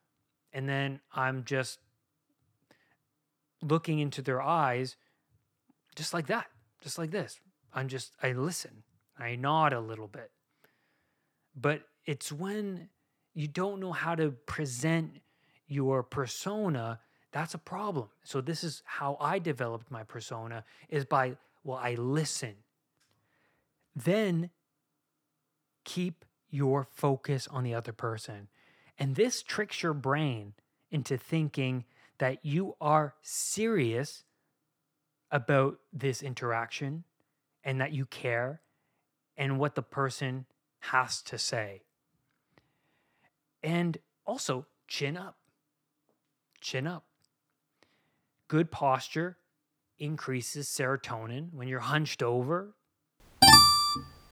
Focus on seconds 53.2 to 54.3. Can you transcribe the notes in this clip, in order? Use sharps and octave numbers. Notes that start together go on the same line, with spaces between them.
G5
A5
D6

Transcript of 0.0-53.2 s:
and then I'm just looking into their eyes just like that, just like this. I'm just, I listen, I nod a little bit. But it's when you don't know how to present your persona that's a problem so this is how i developed my persona is by well i listen then keep your focus on the other person and this tricks your brain into thinking that you are serious about this interaction and that you care and what the person has to say. And also, chin up. Chin up. Good posture increases serotonin. When you're hunched over,